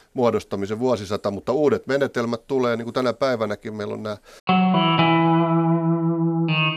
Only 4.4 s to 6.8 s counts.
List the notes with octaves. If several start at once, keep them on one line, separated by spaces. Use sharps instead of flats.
F#3
E3
E3
D#3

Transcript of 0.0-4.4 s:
muodostamisen vuosisata, mutta uudet menetelmät tulee, niin kuin tänä päivänäkin meillä on nämä